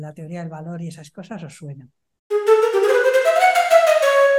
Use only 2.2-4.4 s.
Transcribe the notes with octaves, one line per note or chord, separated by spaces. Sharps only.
G#4
A4
A#4
G4
G#4
C5
B4
C5
C5
E5
F5
F#5
F5
E5
D#5
C#5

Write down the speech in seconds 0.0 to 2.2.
la teoría del valor y esas cosas os suena,